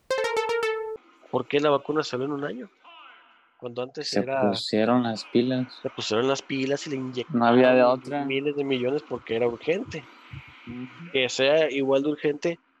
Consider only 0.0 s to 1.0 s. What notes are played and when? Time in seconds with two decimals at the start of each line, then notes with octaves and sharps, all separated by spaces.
0.11 C5
0.18 A4
0.24 A#4
0.37 A4
0.49 A#4
0.63 A4